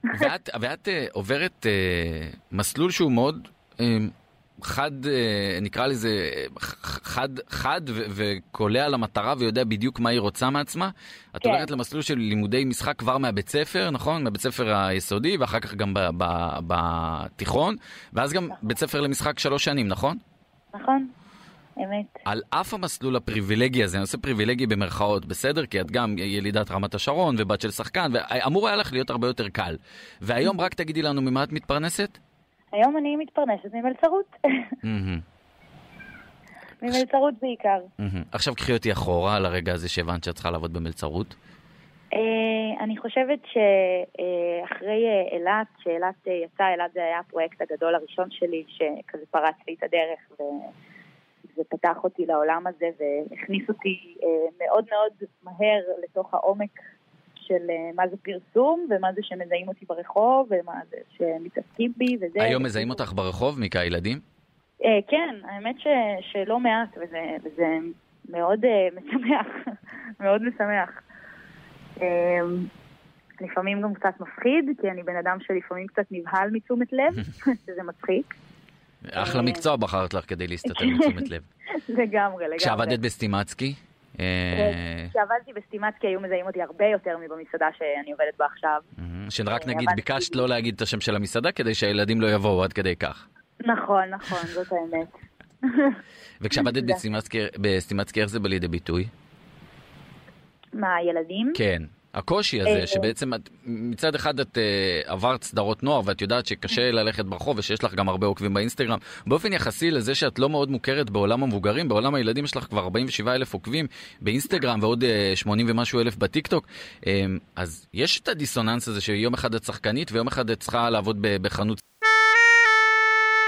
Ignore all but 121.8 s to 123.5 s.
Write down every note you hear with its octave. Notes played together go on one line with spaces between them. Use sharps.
A4
A#4
A4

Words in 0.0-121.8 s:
ואת, ואת uh, עוברת uh, מסלול שהוא מאוד uh, חד, נקרא לזה, חד, חד וקולע למטרה ויודע בדיוק מה היא רוצה מעצמה. את כן. עוברת למסלול של לימודי משחק כבר מהבית ספר, נכון? מהבית ספר היסודי, ואחר כך גם בתיכון, ואז גם נכון. בית ספר למשחק שלוש שנים, נכון? נכון. אמת. על אף המסלול הפריבילגי הזה, אני עושה פריבילגי במרכאות, בסדר? כי את גם ילידת רמת השרון ובת של שחקן, ואמור היה לך להיות הרבה יותר קל. והיום רק תגידי לנו ממה את מתפרנסת? היום אני מתפרנסת ממלצרות. ממלצרות בעיקר. עכשיו קחי אותי אחורה על הרגע הזה שהבנת שאת צריכה לעבוד במלצרות. אה, אני חושבת שאחרי אה, אילת, שאילת אה, יצא, אילת זה היה הפרויקט הגדול הראשון שלי, שכזה פרץ לי את הדרך. זה פתח אותי לעולם הזה והכניס אותי אה, מאוד מאוד מהר לתוך העומק של אה, מה זה פרסום ומה זה שמזהים אותי ברחוב ומה זה שמתעסקים בי וזה. היום מזהים אותך ברחוב, מיקה הילדים? אה, כן, האמת ש, שלא מעט, וזה, וזה מאוד משמח, מאוד משמח. לפעמים גם קצת מפחיד, כי אני בן אדם שלפעמים קצת נבהל מתשומת לב, שזה מצחיק. אחלה מקצוע בחרת לך כדי להסתתר מתשומת לב. לגמרי, לגמרי. כשעבדת בסטימצקי? אה, כשעבדתי בסטימצקי היו מזהים אותי הרבה יותר מבמסעדה שאני עובדת בה עכשיו. שרק נגיד ביקשת לא להגיד את השם של המסעדה כדי שהילדים לא יבואו עד כדי כך. נכון, נכון, זאת האמת. וכשעבדת. בסטימצקי, איך זה בא לידי ביטוי? מה, הילדים? כן. הקושי אה, הזה שבעצם את, מצד אחד את uh, עברת סדרות נוער ואת יודעת שקשה ללכת ברחוב ושיש לך גם הרבה עוקבים באינסטגרם באופן יחסי לזה שאת לא מאוד מוכרת בעולם המבוגרים בעולם הילדים יש לך כבר 47 אלף עוקבים באינסטגרם ועוד uh, 80 ומשהו אלף בטיק טוק um, אז יש את הדיסוננס הזה שיום אחד את שחקנית ויום אחד את צריכה לעבוד בחנות